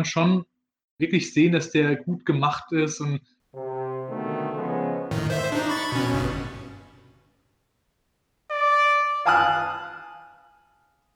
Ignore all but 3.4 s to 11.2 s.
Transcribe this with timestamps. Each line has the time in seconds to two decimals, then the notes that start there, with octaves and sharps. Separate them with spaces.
3.55 C3
4.09 B2 D3 D#3 A3
4.55 C#3 F3 G#3 B3
5.11 A2 D#3
5.30 C5 E5
5.52 D4 D#4
5.69 B5 C#6 A6
5.92 B2 C#4
6.12 G1 G2 B2
8.51 D5
9.25 F5 G#5 A5 D#6 F6 F#6